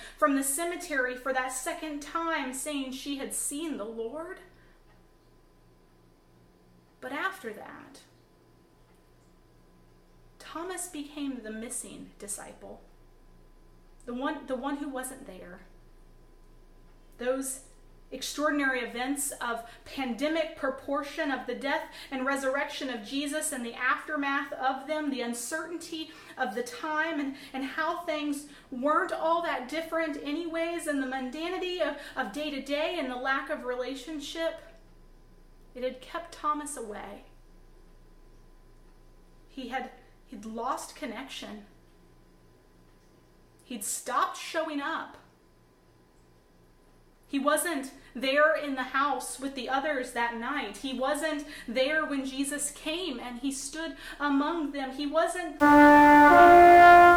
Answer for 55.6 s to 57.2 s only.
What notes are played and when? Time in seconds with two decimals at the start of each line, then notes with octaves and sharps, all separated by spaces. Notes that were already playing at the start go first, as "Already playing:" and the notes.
Already playing: D4
56.30 F4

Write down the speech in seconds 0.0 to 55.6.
from the cemetery for that second time saying she had seen the Lord. But after that, Thomas became the missing disciple. The one, the one who wasn't there. Those extraordinary events of pandemic proportion of the death and resurrection of Jesus and the aftermath of them, the uncertainty of the time and, and how things weren't all that different anyways, and the mundanity of, day to day and the lack of relationship. It had kept Thomas away. He had he'd lost connection. He'd stopped showing up. He wasn't there in the house with the others that night. He wasn't there when Jesus came and he stood among them. He wasn't